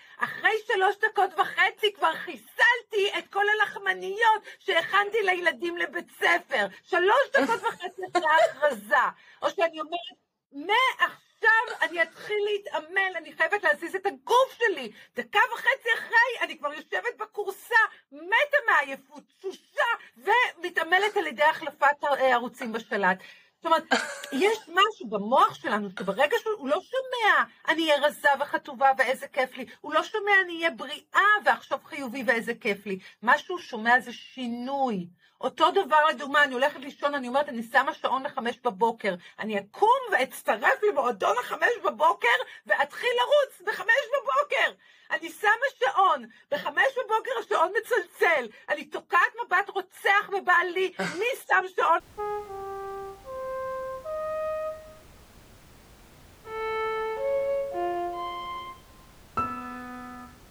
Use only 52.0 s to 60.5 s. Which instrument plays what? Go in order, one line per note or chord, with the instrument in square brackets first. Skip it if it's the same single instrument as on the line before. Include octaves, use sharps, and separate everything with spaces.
[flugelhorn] G#4
G4
C5
D#5
[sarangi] A4
C#5
F4
C6
[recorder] B3 [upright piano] E6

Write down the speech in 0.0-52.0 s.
אחרי שלוש דקות וחצי כבר חיסלתי את כל הלחמניות שהכנתי לילדים לבית ספר. שלוש דקות וחצי אחרי ההכרזה. או שאני אומרת, מעכשיו אני אתחיל להתאמן, אני חייבת להזיז את הגוף שלי. דקה וחצי אחרי, אני כבר יושבת בכורסה, מתה מעייפות, תשושה, ומתעמלת על ידי החלפת ערוצים בשלט. זאת אומרת, יש משהו במוח שלנו, שברגע שהוא לא שומע, אני אהיה רזה וחטובה ואיזה כיף לי, הוא לא שומע, אני אהיה בריאה ועכשיו חיובי ואיזה כיף לי. מה שהוא שומע זה שינוי. אותו דבר לדוגמה, אני הולכת לישון, אני אומרת, אני שמה שעון לחמש בבוקר. אני אקום ואצטרף למועדון החמש בבוקר ואתחיל לרוץ בחמש בבוקר. אני שמה שעון, בחמש בבוקר השעון מצלצל, אני תוקעת מבט רוצח בבעלי, מי שם שעון